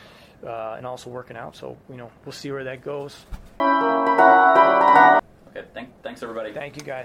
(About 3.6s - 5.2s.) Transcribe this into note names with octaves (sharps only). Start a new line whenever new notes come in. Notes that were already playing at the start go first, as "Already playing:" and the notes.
Already playing: C#4 E4 G5 B5
A#3
B5
C#4 E4 F#5 A#5
G3 G5 B5
A#5
B5
B3 D4 F#5 A#5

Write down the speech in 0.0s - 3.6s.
uh, and also working out. So you know we'll see where that goes.